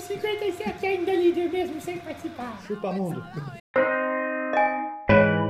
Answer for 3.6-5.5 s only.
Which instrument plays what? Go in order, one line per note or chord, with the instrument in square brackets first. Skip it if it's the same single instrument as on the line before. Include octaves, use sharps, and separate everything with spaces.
[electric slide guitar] C4 D#4 [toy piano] C5
[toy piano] D#5 G#5
[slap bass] G#2 [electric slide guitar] E3 B4 [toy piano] C#5